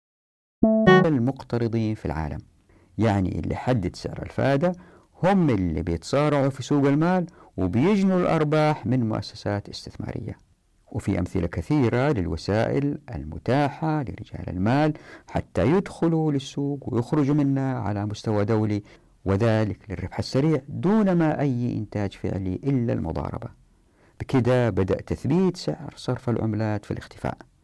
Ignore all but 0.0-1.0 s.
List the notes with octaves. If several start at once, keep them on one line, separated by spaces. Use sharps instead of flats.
A3
D#3 F#3 G#3 F#4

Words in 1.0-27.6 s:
المقترضين في العالم. يعني اللي حدد سعر الفائدة هم اللي بيتصارعوا في سوق المال وبيجنوا الأرباح من مؤسسات استثمارية. وفي أمثلة كثيرة للوسائل المتاحة لرجال المال حتى يدخلوا للسوق ويخرجوا منها على مستوى دولي وذلك للربح السريع دون ما أي إنتاج فعلي إلا المضاربة. بكده بدأ تثبيت سعر صرف العملات في الاختفاء.